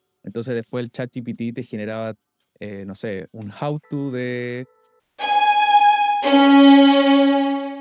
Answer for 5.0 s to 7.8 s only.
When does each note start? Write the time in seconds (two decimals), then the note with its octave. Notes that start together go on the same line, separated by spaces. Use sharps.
5.21 G#5
6.23 C#4